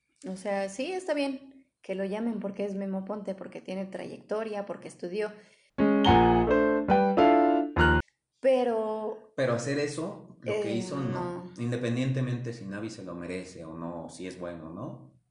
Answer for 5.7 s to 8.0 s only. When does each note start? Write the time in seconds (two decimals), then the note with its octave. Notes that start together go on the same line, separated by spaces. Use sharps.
5.78 G#3 C#4
6.05 A#1 A#2 F#5 G#5 A#5 G7
6.47 A3 D4 C5
6.88 G3 B4 G5
7.17 D4 E4 F4 A4 F5
7.76 D#2 F3 A#5 F6 F#6